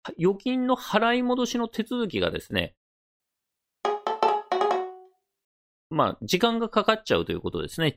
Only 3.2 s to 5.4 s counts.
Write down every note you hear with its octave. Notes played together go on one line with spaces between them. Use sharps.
G#4
A4
A4
G#4
F#4
G#4
F#4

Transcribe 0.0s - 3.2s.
預金の払い戻しの手続きがですね、